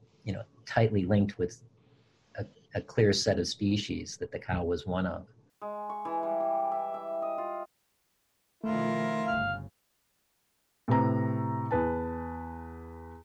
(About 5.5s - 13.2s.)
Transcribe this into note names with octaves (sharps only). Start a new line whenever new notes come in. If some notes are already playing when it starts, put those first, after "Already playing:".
G#3
C#6
E3
G3
G4
E5
E5
D#5
F4
B2 D#3 F3 A3 E4 F4 A#4
G1 D2 C#3 F5
A2 C3 B4 A#5
E2 B4 A5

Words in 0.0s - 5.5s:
you know, tightly linked with a, a clear set of species that the cow was one of.